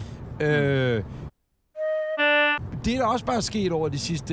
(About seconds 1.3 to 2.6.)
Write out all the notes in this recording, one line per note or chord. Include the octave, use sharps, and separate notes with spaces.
D#5
D4 D5